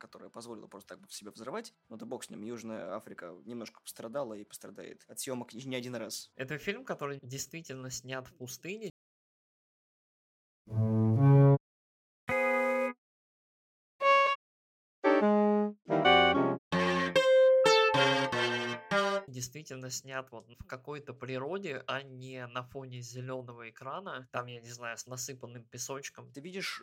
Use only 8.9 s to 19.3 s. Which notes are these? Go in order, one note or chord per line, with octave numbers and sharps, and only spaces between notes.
A2
C#3
B3 G#4 C5
C#5
D4 D#4 G4 A4 C#5
G#3
D#3 E3 G3 A#3 E4
F2 C4 F#4 G4 D5 F#5
C3 F3 G3 G#3 C#4
F2
C5
A4
C3
A#2
G3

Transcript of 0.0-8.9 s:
которая позволила просто так себя взрывать, но да бог с ним, Южная Африка немножко пострадала и пострадает от съемок не один раз. Это фильм, который действительно снят в пустыне,